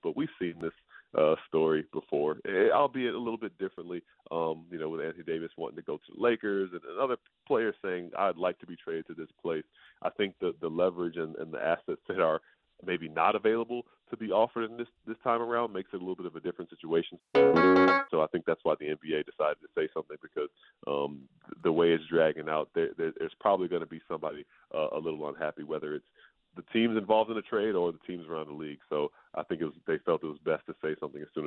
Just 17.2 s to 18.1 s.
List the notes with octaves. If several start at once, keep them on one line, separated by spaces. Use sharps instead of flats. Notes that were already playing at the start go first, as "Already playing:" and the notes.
C#3 B3
E2 C#4
F#2
C#4
C#4